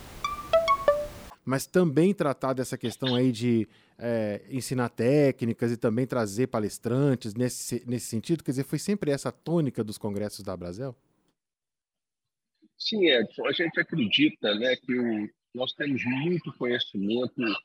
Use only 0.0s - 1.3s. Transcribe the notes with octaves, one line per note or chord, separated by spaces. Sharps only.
D6
E5
C#6
D5